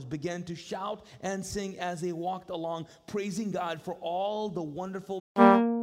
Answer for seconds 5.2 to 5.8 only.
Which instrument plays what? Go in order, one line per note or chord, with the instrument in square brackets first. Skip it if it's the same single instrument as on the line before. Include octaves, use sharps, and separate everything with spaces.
[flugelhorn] G3 [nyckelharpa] A#3